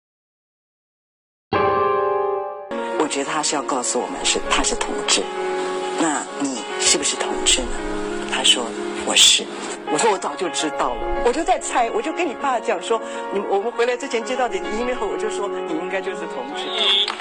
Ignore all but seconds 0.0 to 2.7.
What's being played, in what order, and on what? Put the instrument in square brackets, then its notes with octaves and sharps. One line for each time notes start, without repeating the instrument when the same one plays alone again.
[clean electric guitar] G4 G#4 C5 D5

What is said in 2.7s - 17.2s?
我觉得他是要告诉我们是他是同志，那你是不是同志呢？他说我是，我说我早就知道了，我就在猜，我就跟你爸讲说，你我们回来之前接到你的 email，我就说你应该就是同志。